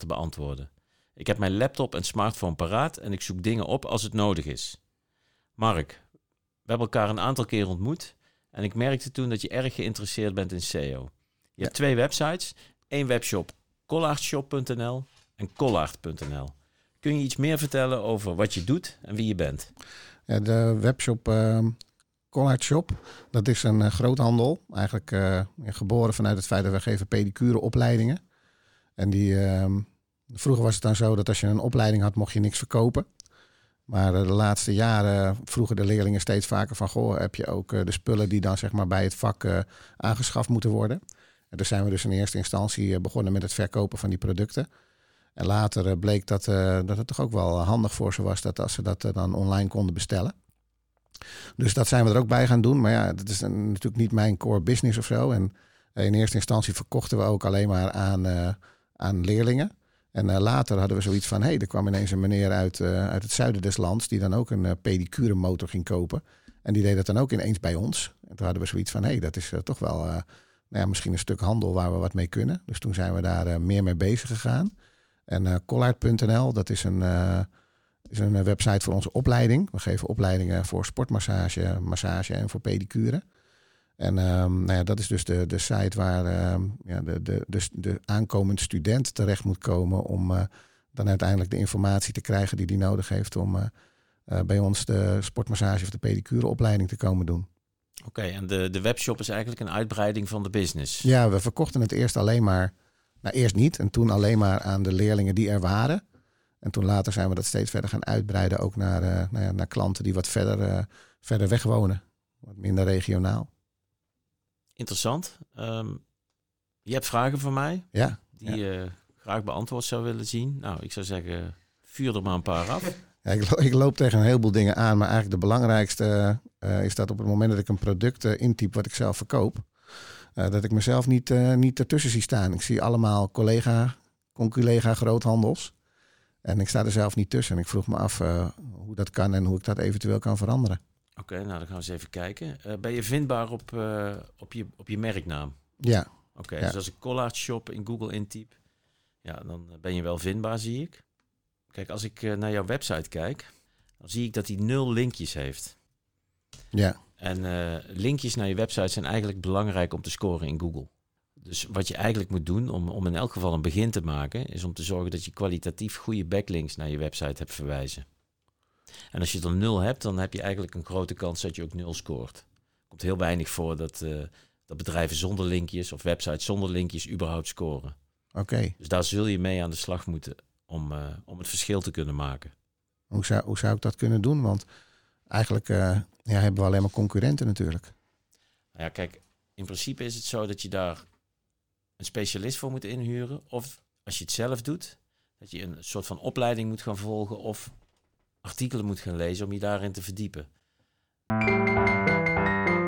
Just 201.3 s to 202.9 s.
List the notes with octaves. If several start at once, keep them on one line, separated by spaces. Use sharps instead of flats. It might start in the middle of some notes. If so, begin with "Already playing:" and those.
Already playing: A2
D7
G3 C7
C7
G2
C7
E3 C7
C7
G2
A#6
F3 C7